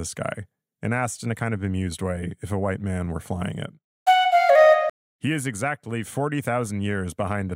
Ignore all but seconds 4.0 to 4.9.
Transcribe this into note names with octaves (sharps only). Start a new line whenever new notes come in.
F#5
F5
C#5
D#5